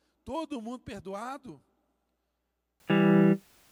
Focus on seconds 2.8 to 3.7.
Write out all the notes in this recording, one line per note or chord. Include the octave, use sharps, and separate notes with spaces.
E3 G3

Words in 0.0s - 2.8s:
Todo mundo perdoado.